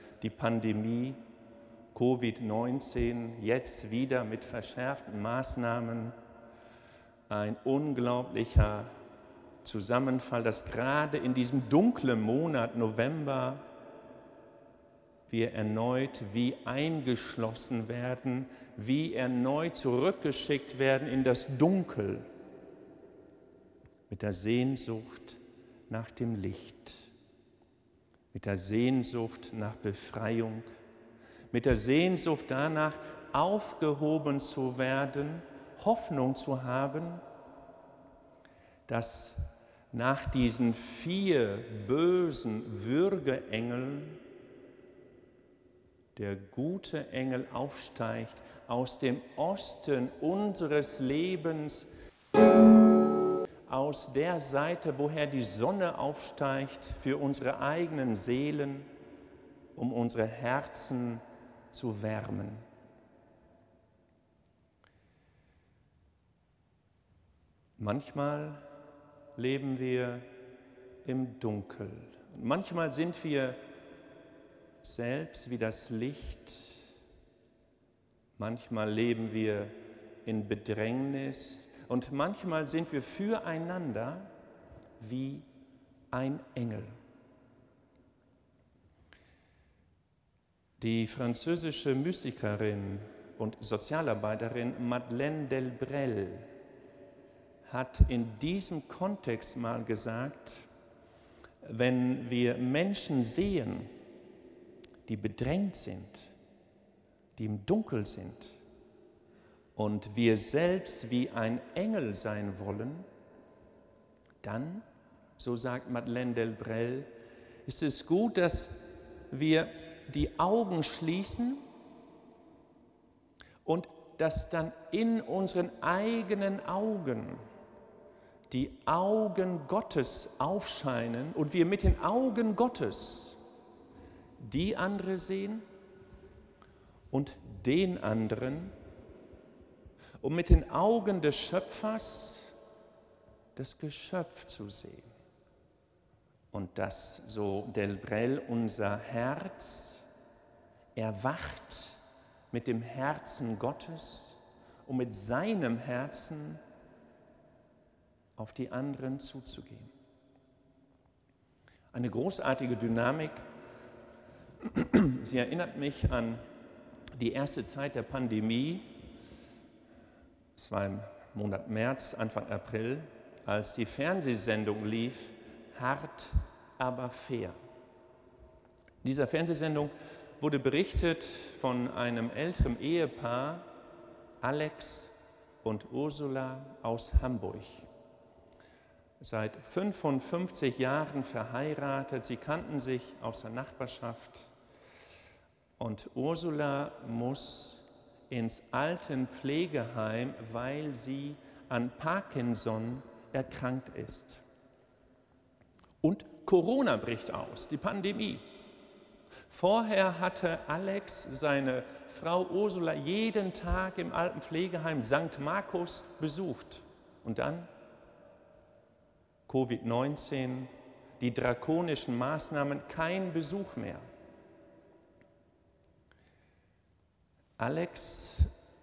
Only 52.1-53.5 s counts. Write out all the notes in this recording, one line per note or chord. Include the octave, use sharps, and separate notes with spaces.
D2 F#3 A3 C4 G#4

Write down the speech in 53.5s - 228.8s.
aus der Seite, woher die Sonne aufsteigt für unsere eigenen Seelen, um unsere Herzen zu wärmen. Manchmal leben wir im Dunkel. Manchmal sind wir selbst wie das Licht Manchmal leben wir in Bedrängnis und manchmal sind wir füreinander wie ein Engel. Die französische Mystikerin und Sozialarbeiterin Madeleine Delbrel hat in diesem Kontext mal gesagt, wenn wir Menschen sehen, die bedrängt sind, die im Dunkel sind. Und wir selbst wie ein Engel sein wollen, dann, so sagt Madeleine Delbrel, ist es gut, dass wir die Augen schließen und dass dann in unseren eigenen Augen die Augen Gottes aufscheinen und wir mit den Augen Gottes die andere sehen, und den anderen, um mit den Augen des Schöpfers das Geschöpf zu sehen. Und dass so Delbrell unser Herz erwacht mit dem Herzen Gottes, um mit seinem Herzen auf die anderen zuzugehen. Eine großartige Dynamik. Sie erinnert mich an die erste Zeit der Pandemie, es war im Monat März, Anfang April, als die Fernsehsendung lief, hart, aber fair. In dieser Fernsehsendung wurde berichtet von einem älteren Ehepaar, Alex und Ursula aus Hamburg. Seit 55 Jahren verheiratet, sie kannten sich aus der Nachbarschaft und Ursula muss ins Altenpflegeheim, weil sie an Parkinson erkrankt ist. Und Corona bricht aus, die Pandemie. Vorher hatte Alex seine Frau Ursula jeden Tag im Altenpflegeheim St. Markus besucht. Und dann Covid-19, die drakonischen Maßnahmen, kein Besuch mehr. Alex,